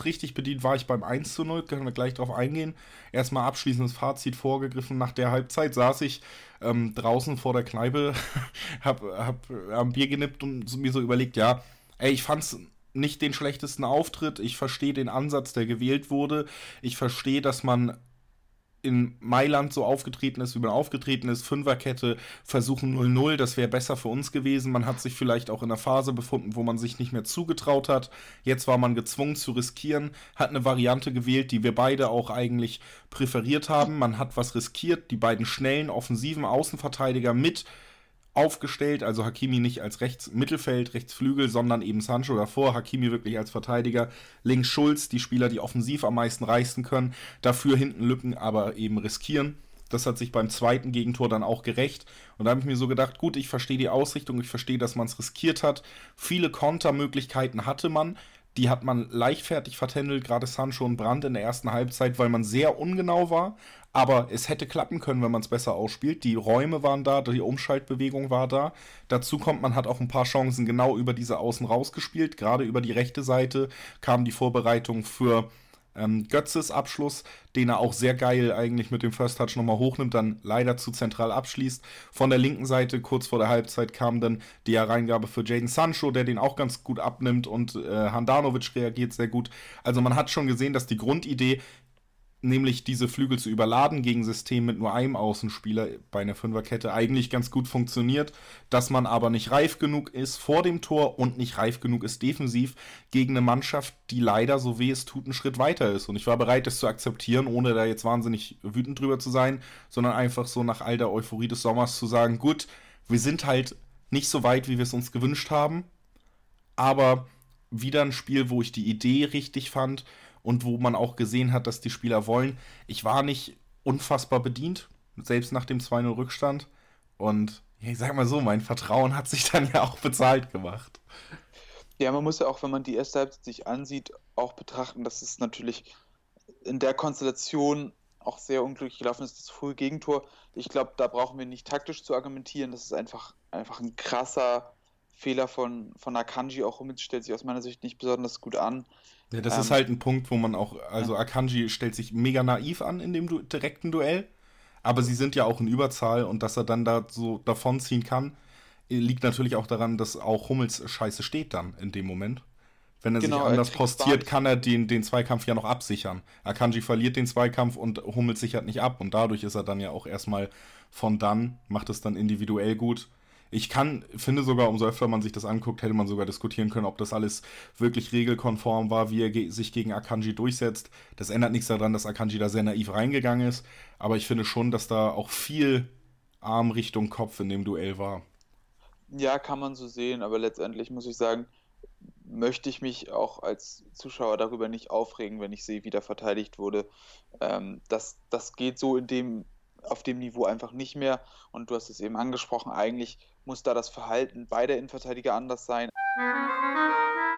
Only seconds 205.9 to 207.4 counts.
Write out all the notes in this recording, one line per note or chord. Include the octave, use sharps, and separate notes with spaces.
G5
B3
C#4
C5
C#4
D#4
A#4
E4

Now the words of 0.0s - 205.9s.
Richtig bedient war ich beim 1 zu 0, können wir gleich drauf eingehen. Erstmal abschließendes Fazit vorgegriffen. Nach der Halbzeit saß ich ähm, draußen vor der Kneipe, hab, hab am Bier genippt und mir so überlegt, ja, ey, ich fand's nicht den schlechtesten Auftritt. Ich verstehe den Ansatz, der gewählt wurde. Ich verstehe, dass man in Mailand so aufgetreten ist, wie man aufgetreten ist, Fünferkette, versuchen 0-0, das wäre besser für uns gewesen. Man hat sich vielleicht auch in einer Phase befunden, wo man sich nicht mehr zugetraut hat. Jetzt war man gezwungen zu riskieren, hat eine Variante gewählt, die wir beide auch eigentlich präferiert haben. Man hat was riskiert, die beiden schnellen, offensiven Außenverteidiger mit aufgestellt, also Hakimi nicht als Rechtsmittelfeld, Rechtsflügel, sondern eben Sancho davor, Hakimi wirklich als Verteidiger, links Schulz, die Spieler, die offensiv am meisten reißen können, dafür hinten Lücken aber eben riskieren. Das hat sich beim zweiten Gegentor dann auch gerecht. Und da habe ich mir so gedacht, gut, ich verstehe die Ausrichtung, ich verstehe, dass man es riskiert hat. Viele Kontermöglichkeiten hatte man. die hat man leichtfertig vertändelt, gerade Sancho und Brandt in der ersten Halbzeit, weil man sehr ungenau war. Aber es hätte klappen können, wenn man es besser ausspielt. Die Räume waren da, die Umschaltbewegung war da. Dazu kommt, man hat auch ein paar Chancen genau über diese Außen rausgespielt. Gerade über die rechte Seite kam die Vorbereitung für ähm, Götzes Abschluss, den er auch sehr geil eigentlich mit dem First Touch nochmal hochnimmt, dann leider zu zentral abschließt. Von der linken Seite, kurz vor der Halbzeit, kam dann die Hereingabe für Jaden Sancho, der den auch ganz gut abnimmt und äh, Handanovic reagiert sehr gut. Also man hat schon gesehen, dass die Grundidee nämlich diese Flügel zu überladen gegen System mit nur einem Außenspieler bei einer Fünferkette eigentlich ganz gut funktioniert, dass man aber nicht reif genug ist vor dem Tor und nicht reif genug ist defensiv gegen eine Mannschaft, die leider, so weh es tut, einen Schritt weiter ist. Und ich war bereit, das zu akzeptieren, ohne da jetzt wahnsinnig wütend drüber zu sein, sondern einfach so nach all der Euphorie des Sommers zu sagen, gut, wir sind halt nicht so weit, wie wir es uns gewünscht haben, aber wieder ein Spiel, wo ich die Idee richtig fand und wo man auch gesehen hat, dass die Spieler wollen. Ich war nicht unfassbar bedient, selbst nach dem 2-0 Rückstand. Und ich sag mal so, mein Vertrauen hat sich dann ja auch bezahlt gemacht. Ja, man muss ja auch, wenn man die erste Halbzeit sich ansieht, auch betrachten, dass es natürlich in der Konstellation auch sehr unglücklich gelaufen ist, das frühe Gegentor. Ich glaube, da brauchen wir nicht taktisch zu argumentieren. Das ist einfach, einfach ein krasser Fehler von, von Akanji. Auch Hummels stellt sich aus meiner Sicht nicht besonders gut an. Ja, das ähm, ist halt ein Punkt, wo man auch, also Akanji stellt sich mega naiv an in dem du direkten Duell, aber sie sind ja auch in Überzahl und dass er dann da so davonziehen kann, liegt natürlich auch daran, dass auch Hummels scheiße steht dann in dem Moment. Wenn er genau, sich anders postiert, kann er den, den Zweikampf ja noch absichern. Akanji verliert den Zweikampf und Hummels sichert nicht ab und dadurch ist er dann ja auch erstmal von dann, macht es dann individuell gut ich kann, finde sogar, umso öfter man sich das anguckt, hätte man sogar diskutieren können, ob das alles wirklich regelkonform war, wie er ge sich gegen Akanji durchsetzt. Das ändert nichts daran, dass Akanji da sehr naiv reingegangen ist. Aber ich finde schon, dass da auch viel Arm Richtung Kopf in dem Duell war. Ja, kann man so sehen, aber letztendlich muss ich sagen, möchte ich mich auch als Zuschauer darüber nicht aufregen, wenn ich sehe, wie da verteidigt wurde. Ähm, das, das geht so in dem auf dem Niveau einfach nicht mehr. Und du hast es eben angesprochen, eigentlich muss da das Verhalten beider Innenverteidiger anders sein.